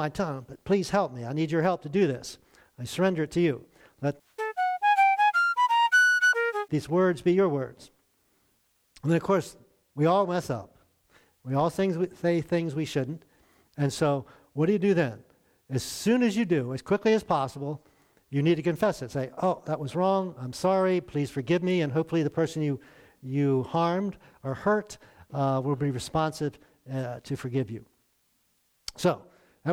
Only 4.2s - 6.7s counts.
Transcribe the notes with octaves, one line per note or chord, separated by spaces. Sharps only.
A4
F#5
G#5
G5
G#5
F6
B5
A#5
F#6
F#6
A#4
G#4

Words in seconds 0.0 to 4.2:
my tongue, but please help me. I need your help to do this. I surrender it to you. Let